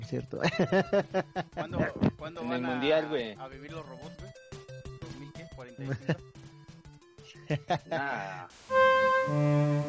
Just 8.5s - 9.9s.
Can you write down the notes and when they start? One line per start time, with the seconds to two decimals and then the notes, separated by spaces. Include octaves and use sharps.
8.71 C5
9.26 D3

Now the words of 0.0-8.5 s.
cierto? ¿Cuándo, ¿cuándo En van el a, mundial, güey. a vivir los robots, güey? ¿2000 qué? ¿45? Nah.